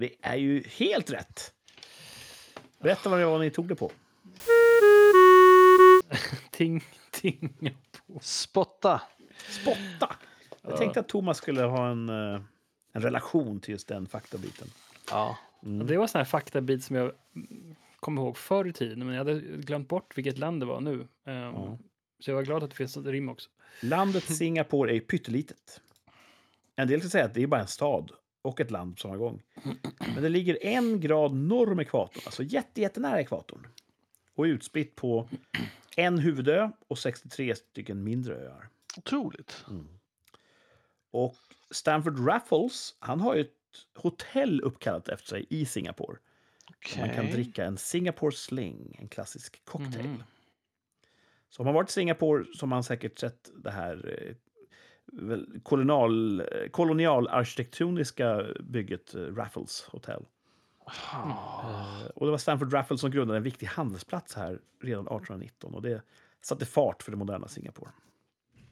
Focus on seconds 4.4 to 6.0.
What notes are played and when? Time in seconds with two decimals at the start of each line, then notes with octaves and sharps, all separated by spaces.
4.48 A#4
4.81 G#4
5.13 F#4
5.79 F#4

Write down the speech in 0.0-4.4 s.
Det är ju helt rätt. Berätta vad det var ni tog det på.